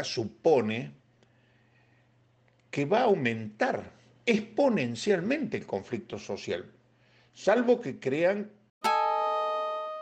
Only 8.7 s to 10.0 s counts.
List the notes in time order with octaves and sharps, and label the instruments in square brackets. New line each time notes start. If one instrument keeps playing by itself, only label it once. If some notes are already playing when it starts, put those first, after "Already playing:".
[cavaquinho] A4 G#5 [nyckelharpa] D#5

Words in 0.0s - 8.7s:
supone, que va a aumentar exponencialmente el conflicto social, salvo que crean